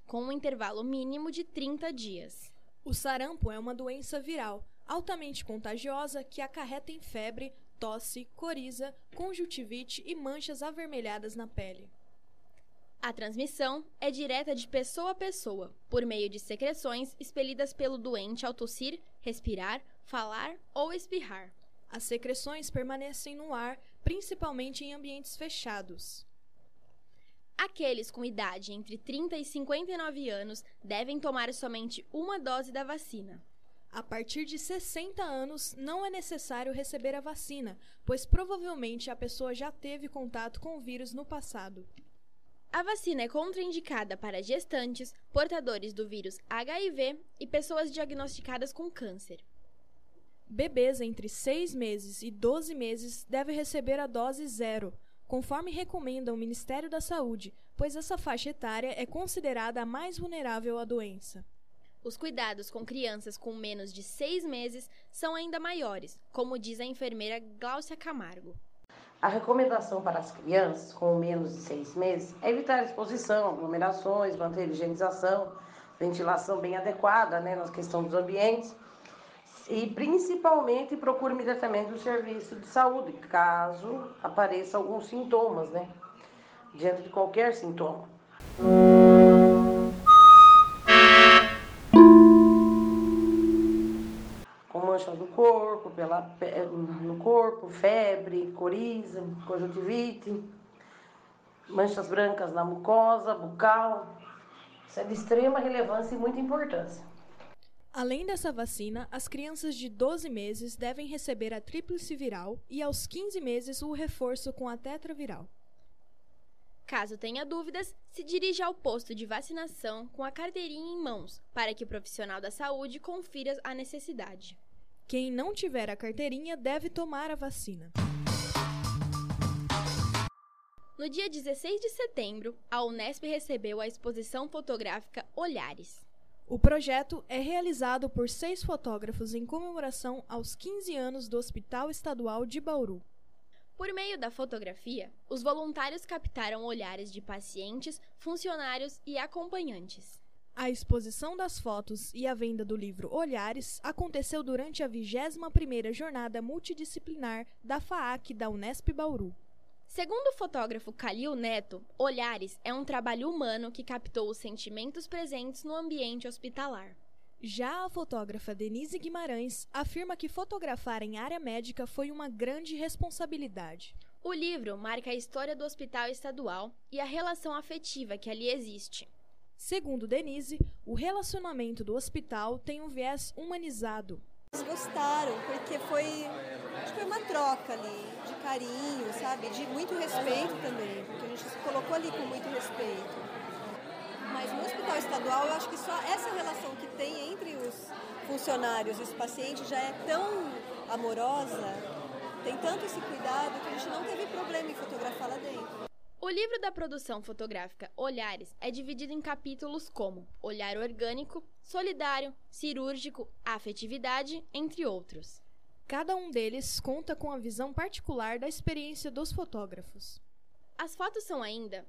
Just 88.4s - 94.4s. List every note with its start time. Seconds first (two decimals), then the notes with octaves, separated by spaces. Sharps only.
88.61 F#3 A#3
90.07 D#6
90.87 A3 A#3 F#4 A4 C#5 E5
91.94 A3 E4 F4